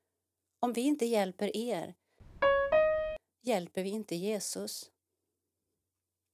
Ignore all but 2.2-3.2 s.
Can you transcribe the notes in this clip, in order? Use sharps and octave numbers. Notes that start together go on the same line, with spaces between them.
C#5
D#5